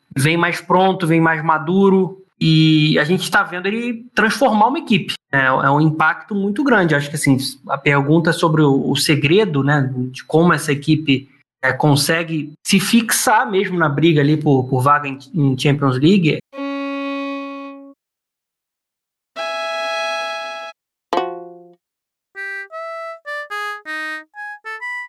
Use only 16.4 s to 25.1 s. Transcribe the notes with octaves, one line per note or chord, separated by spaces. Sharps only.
C#4
E5 G#5
F3 F#4
G4
E5
D5
G#4
D#4
G#5
A4
B5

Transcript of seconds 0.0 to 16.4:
vem mais pronto, vem mais maduro, e a gente está vendo ele transformar uma equipe. É, é, um impacto muito grande. Acho que assim, a pergunta sobre o, o segredo, né, de como essa equipe é, consegue se fixar mesmo na briga ali por, por vaga em, em, Champions League